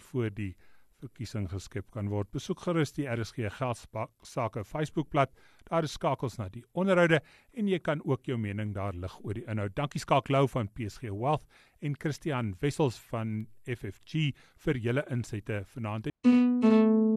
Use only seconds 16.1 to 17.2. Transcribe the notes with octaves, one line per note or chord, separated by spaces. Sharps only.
B3
A3